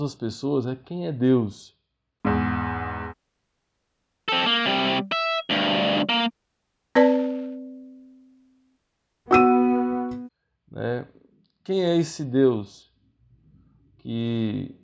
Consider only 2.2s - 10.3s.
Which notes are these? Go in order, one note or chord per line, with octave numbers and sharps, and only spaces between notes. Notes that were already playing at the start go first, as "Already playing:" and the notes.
E2 G#2
C4 A4
A#3
C3 G3
E5
D2 G2
A#3
C4 B4 D5 A5
B3 F#4 E6 D#7